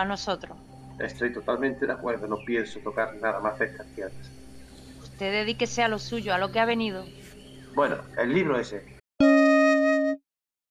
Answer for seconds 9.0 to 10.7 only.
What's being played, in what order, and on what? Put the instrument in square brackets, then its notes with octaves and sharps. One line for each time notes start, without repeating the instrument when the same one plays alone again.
[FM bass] C#4 [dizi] D#5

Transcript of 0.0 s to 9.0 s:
a nosotros. Estoy totalmente de acuerdo, no pienso tocar nada más de estas tierras. Usted dedíquese a lo suyo, a lo que ha venido. Bueno, el libro ese,